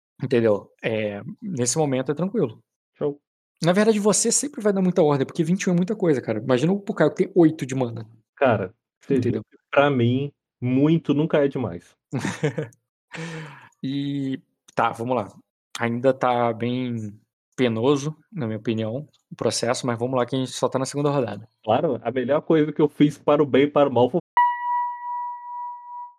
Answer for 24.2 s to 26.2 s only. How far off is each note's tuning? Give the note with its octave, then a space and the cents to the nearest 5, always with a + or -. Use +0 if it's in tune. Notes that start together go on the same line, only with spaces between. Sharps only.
B5 -30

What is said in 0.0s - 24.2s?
Entendeu? É, nesse momento é tranquilo. Show. Na verdade, você sempre vai dar muita ordem, porque 21 é muita coisa, cara. Imagina o Caio que tem 8 de mana. Cara, Entendeu? pra mim, muito nunca é demais. E tá, vamos lá. Ainda tá bem penoso, na minha opinião, o processo, mas vamos lá que a gente só tá na segunda rodada. Claro, a melhor coisa que eu fiz para o bem e para o mal foi